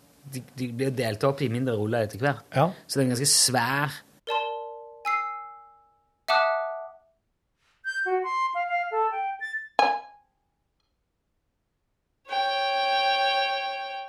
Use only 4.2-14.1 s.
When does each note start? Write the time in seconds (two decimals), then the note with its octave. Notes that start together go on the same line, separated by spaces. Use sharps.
4.27 A#4 D5 A5 C6
5.05 G#5 E6 C7
6.28 E5 F#5 A5 D6 D#6 F#6
7.85 G6
8.06 F#4
8.23 C6
8.55 F5
8.69 F5
8.91 A4
9.11 G5
9.40 A6
9.79 G#5
12.30 C#5 G5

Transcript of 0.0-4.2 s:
De, de blir delt opp i mindre ruller etter hvert. Ja. Så det er en ganske svær